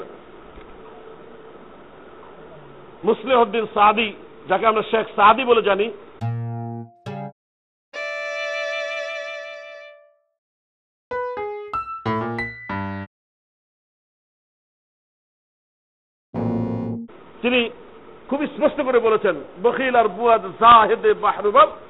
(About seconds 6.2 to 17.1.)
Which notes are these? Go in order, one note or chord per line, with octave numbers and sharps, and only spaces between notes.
A#2
C#3 G3
D5 E5
B4
G#4
E6
A2
A#2
B6
G2
A1 F2 A#2 F#3 A#3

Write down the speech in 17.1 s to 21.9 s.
তিনি খুব স্পষ্ট করে বলেছেন বকিল আর বুয়াদ জাহেদে বাহরুবাব